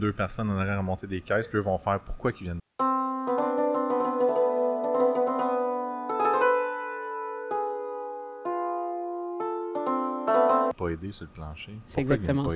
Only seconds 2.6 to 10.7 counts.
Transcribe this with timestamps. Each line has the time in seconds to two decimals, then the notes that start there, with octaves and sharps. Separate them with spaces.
2.79 C4
3.27 B3
3.38 C4 D4
3.58 D4
3.74 C4
3.90 B3
4.00 B3 C4
4.20 B3
4.28 A3
4.36 B3
4.84 D4
4.94 C4
5.00 B3
5.15 B3
5.27 C4
5.39 B3
6.09 A4
6.19 G#4
6.25 A4
6.34 C5
6.41 B4
7.51 G#4
8.45 F4
9.40 A4
9.75 D4
9.86 C4
10.27 A3
10.34 B3
10.49 C4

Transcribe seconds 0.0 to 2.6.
deux personnes en arrière à monter des caisses, puis eux vont faire pourquoi ils viennent